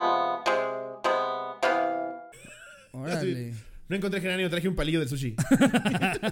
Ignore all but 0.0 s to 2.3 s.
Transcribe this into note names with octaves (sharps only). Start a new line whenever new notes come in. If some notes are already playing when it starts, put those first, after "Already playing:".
Already playing: C3 F3 G#3 B3
C3 G#3
C3 G#3 B3
C3 E3 B3 F5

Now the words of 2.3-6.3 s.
Órale. No encontré geranio, traje un palillo del sushi.